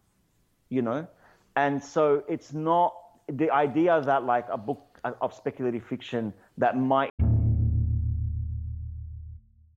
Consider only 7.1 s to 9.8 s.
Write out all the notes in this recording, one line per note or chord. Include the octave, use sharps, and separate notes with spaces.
D#1 A2